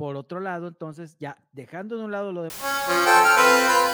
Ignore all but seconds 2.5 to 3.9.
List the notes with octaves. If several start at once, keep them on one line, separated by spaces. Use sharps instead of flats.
C#4
F3 C#4
F4 A4 G5
A4 F6
C4 F4 B4
F4 B5